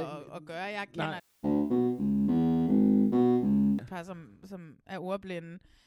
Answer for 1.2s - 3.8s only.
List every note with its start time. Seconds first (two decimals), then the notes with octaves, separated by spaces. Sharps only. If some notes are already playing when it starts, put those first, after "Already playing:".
1.43 D2
1.70 B2
1.98 C#2
2.28 E2
2.68 G#1
3.12 B2
3.42 C#2